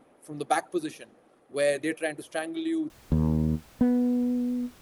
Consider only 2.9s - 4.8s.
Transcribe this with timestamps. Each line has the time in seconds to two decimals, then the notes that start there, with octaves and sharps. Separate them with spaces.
3.12 D#2
3.81 B3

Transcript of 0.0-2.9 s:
from the back position where they're trying to strangle you.